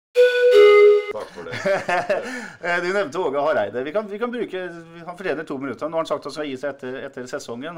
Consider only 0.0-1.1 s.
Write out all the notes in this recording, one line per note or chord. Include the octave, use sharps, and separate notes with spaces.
B4
G#4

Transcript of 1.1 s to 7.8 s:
Takk for det. Du nevnte Åge Hareide. Vi kan, vi kan bruke, Han fortjener to minutter. Nå har han sagt at han skal gi seg etter, etter sesongen.